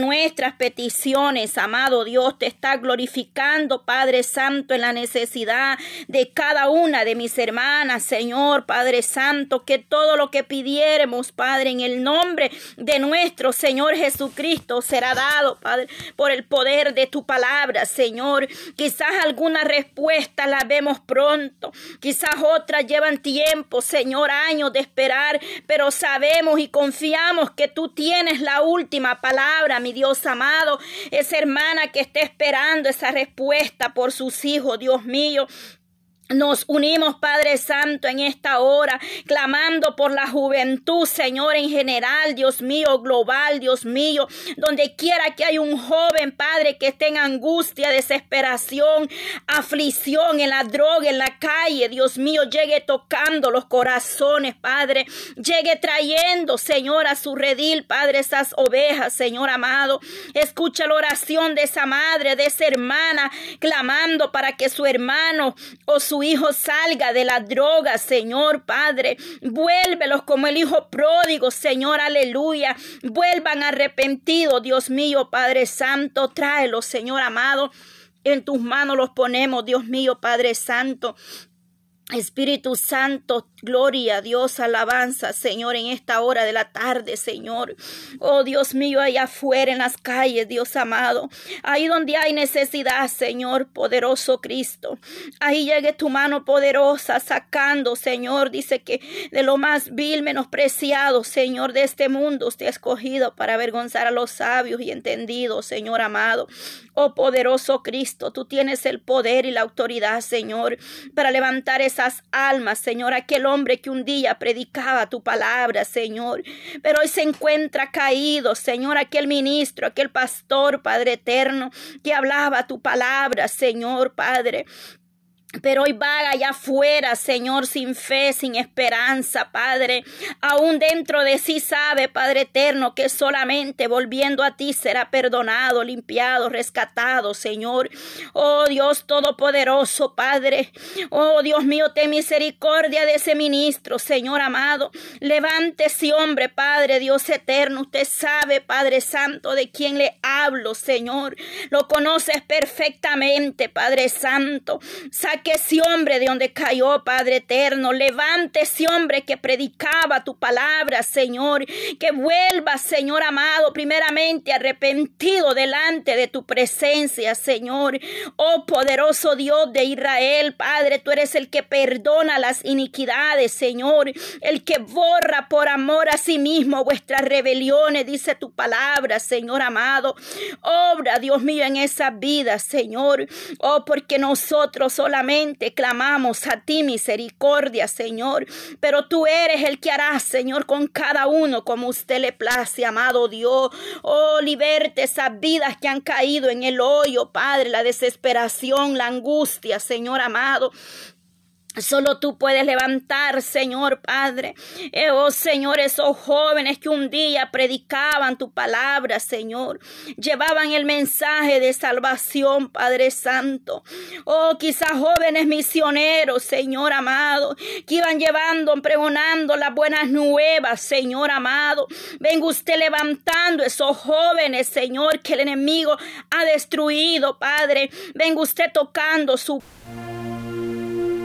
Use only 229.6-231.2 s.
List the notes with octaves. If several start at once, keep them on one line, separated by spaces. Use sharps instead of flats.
A#2 F4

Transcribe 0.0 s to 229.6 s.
nuestras peticiones, amado Dios. Te está glorificando, Padre Santo, en la necesidad de cada una de mis hermanas, Señor, Padre Santo, que todo lo que pidiéramos, Padre, en el nombre de nuestro Señor Jesucristo será dado, Padre, por el poder de tu palabra, Señor. Quizás alguna respuesta la vemos pronto, quizás otras llevan tiempo, Señor, años de esperar, pero sabemos y confiamos que tú tienes la última palabra, mi Dios amado, esa hermana que está esperando esperando esa respuesta por sus hijos, Dios mío. Nos unimos, Padre Santo, en esta hora, clamando por la juventud, Señor, en general, Dios mío, global, Dios mío, donde quiera que hay un joven, Padre, que esté en angustia, desesperación, aflicción, en la droga, en la calle, Dios mío, llegue tocando los corazones, Padre, llegue trayendo, Señor, a su redil, Padre, esas ovejas, Señor amado. Escucha la oración de esa madre, de esa hermana, clamando para que su hermano o su hijo salga de la droga, Señor Padre. Vuélvelos como el hijo pródigo, Señor, aleluya. Vuelvan arrepentidos, Dios mío, Padre Santo. Tráelos, Señor amado. En tus manos los ponemos, Dios mío, Padre Santo. Espíritu Santo, gloria Dios, alabanza, Señor, en esta hora de la tarde, Señor. Oh Dios mío, allá afuera en las calles, Dios amado. Ahí donde hay necesidad, Señor, poderoso Cristo. Ahí llegue tu mano poderosa, sacando, Señor, dice que de lo más vil, menospreciado, Señor, de este mundo, usted ha escogido para avergonzar a los sabios y entendidos, Señor amado. Oh poderoso Cristo, tú tienes el poder y la autoridad, Señor, para levantar esas almas, Señor, aquel hombre que un día predicaba tu palabra, Señor, pero hoy se encuentra caído, Señor, aquel ministro, aquel pastor, Padre eterno, que hablaba tu palabra, Señor, Padre. Pero hoy vaga allá afuera, Señor, sin fe, sin esperanza, Padre. Aún dentro de sí sabe, Padre eterno, que solamente volviendo a ti será perdonado, limpiado, rescatado, Señor. Oh Dios Todopoderoso, Padre. Oh Dios mío, ten misericordia de ese ministro, Señor amado. Levántese, hombre, Padre, Dios eterno. Usted sabe, Padre Santo, de quién le hablo, Señor. Lo conoces perfectamente, Padre Santo que ese hombre de donde cayó, Padre eterno. Levante ese hombre que predicaba tu palabra, Señor. Que vuelva, Señor amado, primeramente arrepentido delante de tu presencia, Señor. Oh poderoso Dios de Israel, Padre, tú eres el que perdona las iniquidades, Señor. El que borra por amor a sí mismo vuestras rebeliones, dice tu palabra, Señor amado. Obra, Dios mío, en esa vida, Señor. Oh, porque nosotros solamente clamamos a ti misericordia, Señor. Pero tú eres el que hará, Señor, con cada uno como usted le place, amado Dios. Oh, liberte esas vidas que han caído en el hoyo, Padre, la desesperación, la angustia, Señor amado. Solo tú puedes levantar, Señor Padre. Eh, oh Señor, esos jóvenes que un día predicaban tu palabra, Señor. Llevaban el mensaje de salvación, Padre Santo. Oh, quizás jóvenes misioneros, Señor amado, que iban llevando, pregonando las buenas nuevas, Señor amado. Venga usted levantando esos jóvenes, Señor, que el enemigo ha destruido, Padre. Venga usted tocando su